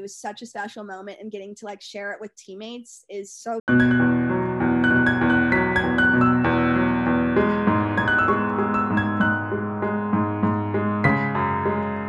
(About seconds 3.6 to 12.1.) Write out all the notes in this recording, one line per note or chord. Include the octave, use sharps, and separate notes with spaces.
B2 F#6
G#6
F#6
E2
F#3
E2
F#6
B2
F#6
G#6
E2
F#6
F#3 B6
G#6
E2
F#6
B2
E6
E2
F#3
E2
G#3
G#2
G#2 G#6
F#6
E6
G#3 C#6
G#3
E6
G#2
G#6
G#2 F#6
G#3
G#3
G#2
G#2
G#3
C#3 B6
F#2
G#3